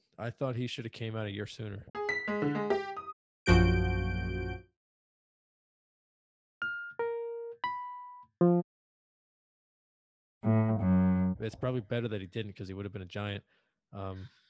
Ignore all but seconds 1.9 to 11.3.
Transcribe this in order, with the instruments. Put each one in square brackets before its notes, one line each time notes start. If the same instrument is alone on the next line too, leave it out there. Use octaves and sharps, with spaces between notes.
[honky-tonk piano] G#4
B6
G#3
D3
G#3
G4
D#6
[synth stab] A#1 F#2 F3 F#4 G6 D7
[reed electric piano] F6
A#4
B5
F3
[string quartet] A2
F#2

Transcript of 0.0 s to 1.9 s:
I thought he should have came out a year sooner.